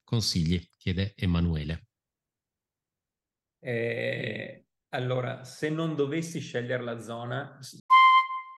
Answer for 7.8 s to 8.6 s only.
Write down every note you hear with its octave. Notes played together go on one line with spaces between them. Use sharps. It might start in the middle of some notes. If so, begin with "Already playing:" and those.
C6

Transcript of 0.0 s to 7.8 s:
Consigli, chiede Emanuele. Eh, allora, se non dovessi scegliere la zona,